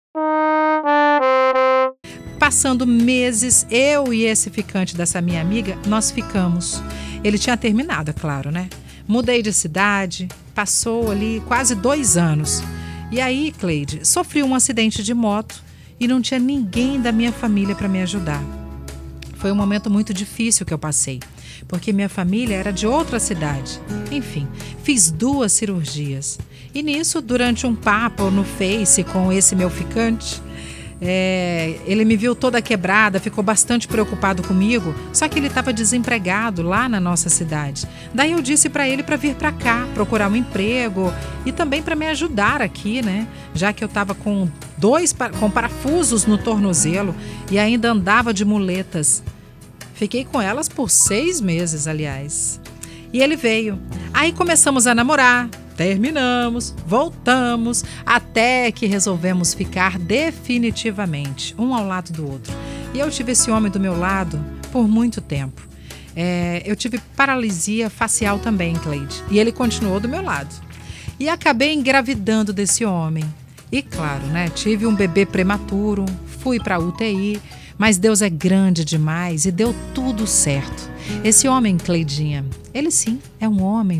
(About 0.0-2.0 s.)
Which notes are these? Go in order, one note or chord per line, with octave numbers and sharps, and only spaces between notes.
D#4
D4
C4
C4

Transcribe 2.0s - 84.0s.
Passando meses, eu e esse ficante dessa minha amiga, nós ficamos. Ele tinha terminado, é claro, né? Mudei de cidade, passou ali quase dois anos. E aí, Cleide, sofri um acidente de moto e não tinha ninguém da minha família para me ajudar. Foi um momento muito difícil que eu passei, porque minha família era de outra cidade. Enfim, fiz duas cirurgias. E nisso, durante um papo no Face com esse meu ficante, é, ele me viu toda quebrada, ficou bastante preocupado comigo, só que ele estava desempregado lá na nossa cidade. Daí eu disse para ele para vir para cá, procurar um emprego e também para me ajudar aqui, né? Já que eu estava com dois com parafusos no tornozelo e ainda andava de muletas. Fiquei com elas por seis meses, aliás. E ele veio. Aí começamos a namorar, Terminamos, voltamos, até que resolvemos ficar definitivamente, um ao lado do outro. E eu tive esse homem do meu lado por muito tempo. É, eu tive paralisia facial também, Cleide, e ele continuou do meu lado. E acabei engravidando desse homem. E claro, né, tive um bebê prematuro, fui para UTI, mas Deus é grande demais e deu tudo certo. Esse homem, Cleidinha, ele sim é um homem